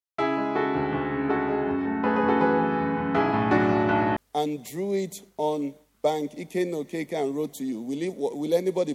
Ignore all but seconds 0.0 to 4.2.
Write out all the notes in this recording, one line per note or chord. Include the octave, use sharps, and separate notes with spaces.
C#3 E4 G#4
G#3
C#3 F#4 A4
D2
D2
C#3
G#3 F#4 A4
G#3
F#2
A3
A3 G#4 B4
G#4 B4
F#2
F#4 A4
E3 G#4 B4
E3
F#2
F#2
B1 E4 G#4
A2
F#3 D4 F#4
B1
B1